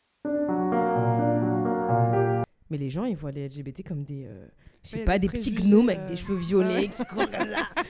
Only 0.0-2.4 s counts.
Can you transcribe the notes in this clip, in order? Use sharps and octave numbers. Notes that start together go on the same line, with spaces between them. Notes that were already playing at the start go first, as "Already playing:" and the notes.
D4
F#3
A#3
A#2
D4
F#3
A#3
A#2
G4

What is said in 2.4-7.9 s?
mais les gens, ils voient les LGBT comme des. euh, je sais Ouais, pas, des des petits gnomes avec euh, des cheveux violets ouais. qui courent comme ça.